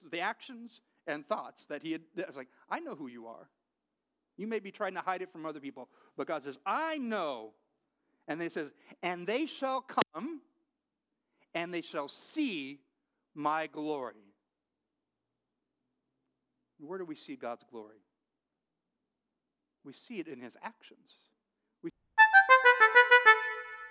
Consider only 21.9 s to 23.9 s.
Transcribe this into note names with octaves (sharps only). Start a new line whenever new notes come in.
A5
G5
C5
B4
A4
B4
B4
A4